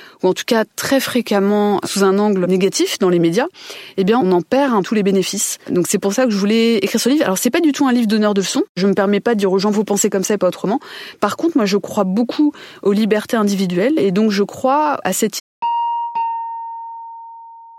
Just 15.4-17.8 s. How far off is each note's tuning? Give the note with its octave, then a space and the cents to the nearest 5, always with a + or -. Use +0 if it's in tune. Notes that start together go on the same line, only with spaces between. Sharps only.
A#5 +10
A#5 -25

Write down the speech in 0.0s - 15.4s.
ou en tout cas très fréquemment sous un angle négatif dans les médias, eh bien on en perd hein, tous les bénéfices. Donc c'est pour ça que je voulais écrire ce livre. Alors c'est pas du tout un livre d'honneur de leçons. Je me permets pas de dire aux gens vous pensez comme ça et pas autrement. Par contre, moi je crois beaucoup aux libertés individuelles et donc je crois à cette